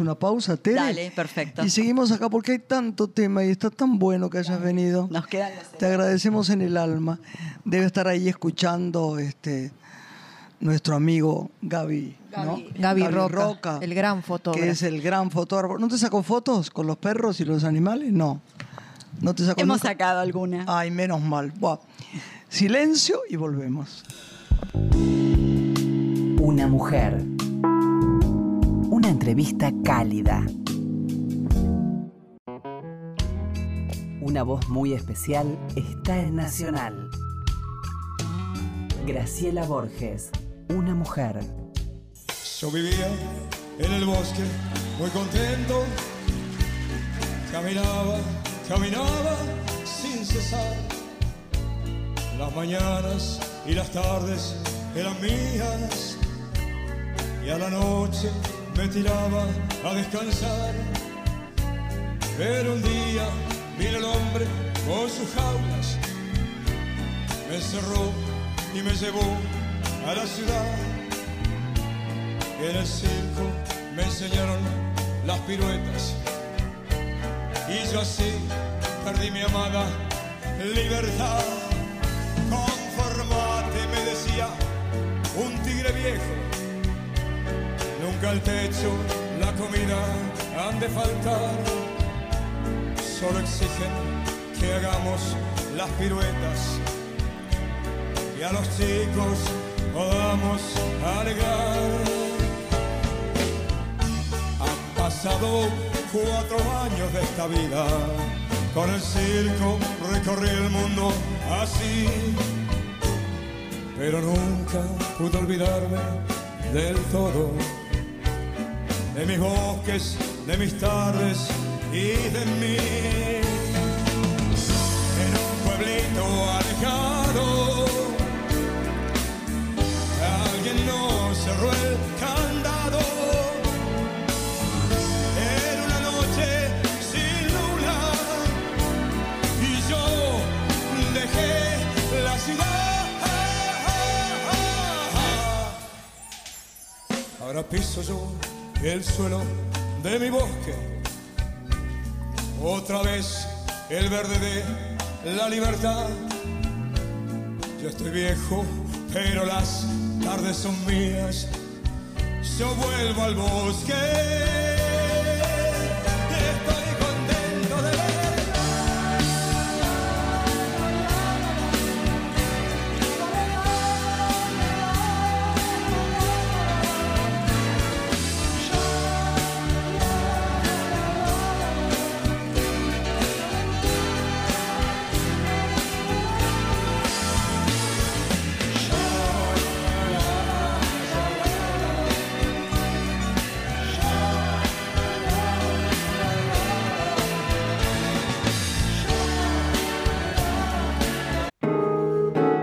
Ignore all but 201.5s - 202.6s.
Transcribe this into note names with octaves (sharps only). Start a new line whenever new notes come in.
D#2 D#3 A3 D#4 G#4
D#3 A3 C#4 F#4 A4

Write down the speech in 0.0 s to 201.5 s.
una pausa, Tere. Dale, perfecto. Y seguimos acá porque hay tanto tema y está tan bueno que hayas venido. Nos quedan Te agradecemos en el alma. Debe estar ahí escuchando este nuestro amigo Gaby, Gaby, Roca, el gran fotógrafo. Que es el gran fotógrafo. ¿No te sacó fotos con los perros y los animales? No. ¿No te sacó Hemos sacado alguna. Ay, menos mal. Buah. Silencio y volvemos. Una mujer. Una entrevista cálida. Una voz muy especial está en Nacional. Graciela Borges, una mujer. Yo vivía en el bosque muy contento, caminaba caminaba sin cesar. Las mañanas y las tardes eran mías y a la noche me tiraba a descansar. Pero un día vino el hombre con sus jaulas, me encerró y me llevó a la ciudad. En el circo me enseñaron las piruetas y yo así perdí mi amada libertad. Conformate, me decía un tigre viejo. Nunca el techo, la comida han de faltar. Solo exigen que hagamos las piruetas y a los chicos podamos alegar. Han pasado cuatro años de esta vida. Con el circo recorrí el mundo así. Pero nunca pude olvidarme del todo. De mis bosques, de mis tardes y de mí. En un pueblito alejado, alguien nos cerró el candado. Ahora piso yo el suelo de mi bosque. Otra vez el verde de la libertad. Yo estoy viejo, pero las tardes son mías. Yo vuelvo al bosque.